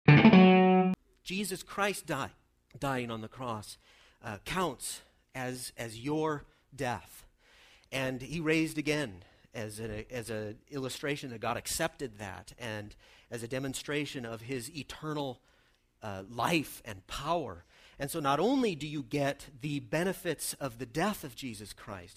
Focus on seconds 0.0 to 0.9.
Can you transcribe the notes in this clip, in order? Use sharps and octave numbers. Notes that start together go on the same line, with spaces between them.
D3
G2
A3
F#3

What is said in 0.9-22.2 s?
Jesus Christ died, dying on the cross uh, counts as, as your death. And he raised again as an as a illustration that God accepted that and as a demonstration of his eternal uh, life and power. And so not only do you get the benefits of the death of Jesus Christ